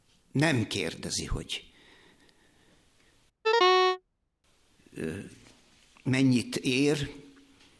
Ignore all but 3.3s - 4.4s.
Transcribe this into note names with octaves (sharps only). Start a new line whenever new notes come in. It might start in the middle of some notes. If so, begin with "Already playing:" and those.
A4
A#4
F#4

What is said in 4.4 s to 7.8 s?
mennyit ér